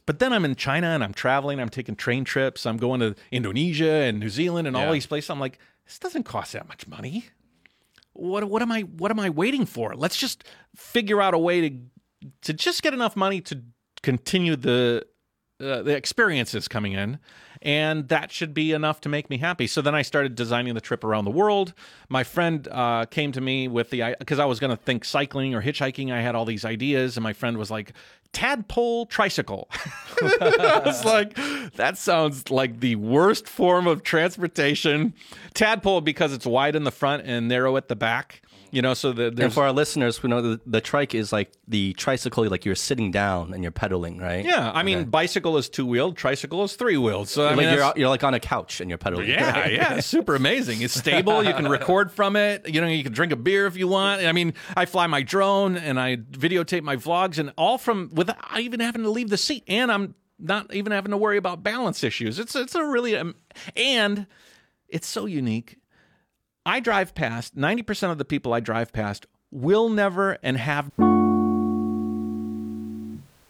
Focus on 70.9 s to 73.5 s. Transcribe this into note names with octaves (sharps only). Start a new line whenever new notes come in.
F#2 A3 D4 F4 F#5 C#6